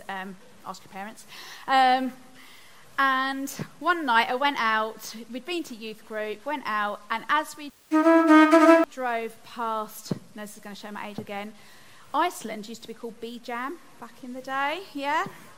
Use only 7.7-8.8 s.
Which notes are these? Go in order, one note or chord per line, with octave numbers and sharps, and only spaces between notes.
D#4
E4
D#4
E4
D#4
E4